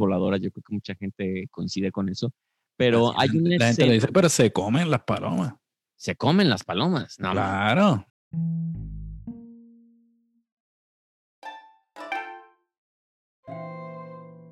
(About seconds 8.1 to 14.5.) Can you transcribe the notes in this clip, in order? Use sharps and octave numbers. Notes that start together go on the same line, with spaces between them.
E3
G#1
A#3
G5 A5
G#3 E4 D5
F4 A4 G5
A#2 E3 C#4 C5 E5 F5 G5